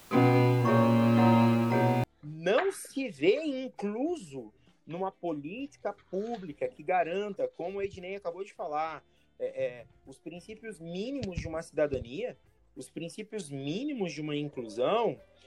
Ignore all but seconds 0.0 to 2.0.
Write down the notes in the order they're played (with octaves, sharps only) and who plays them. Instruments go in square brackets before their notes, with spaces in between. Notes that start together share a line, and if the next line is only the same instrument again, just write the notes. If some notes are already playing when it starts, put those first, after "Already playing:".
[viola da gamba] B2 [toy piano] C#4 F#4 A#4
[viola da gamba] A#2 [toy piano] G#4 C#5 E5 A#5 C#6
[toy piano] E4 A#4 C#5 F#5 A#5
[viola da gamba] B2 [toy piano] E4 G#4 C#5 F#5 A#5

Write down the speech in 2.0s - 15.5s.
não se vê incluso numa política pública que garanta, como o Ednei acabou de falar, é, é, os princípios mínimos de uma cidadania, os princípios mínimos de uma inclusão,